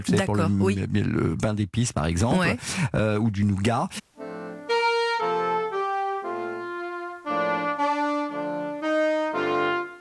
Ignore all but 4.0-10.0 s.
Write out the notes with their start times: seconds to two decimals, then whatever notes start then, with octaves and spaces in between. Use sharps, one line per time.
4.17 A2 F3 A3 C4 D4
4.69 A#4
5.20 C3 F3 A#3 A4
5.72 G4
6.23 A#2 A3 C4 F4
7.26 A2 F3 A#3 D4
7.79 D4
8.30 D3 F3 A3 D4
8.81 D#4
9.32 G2 D3 A3 C4 F4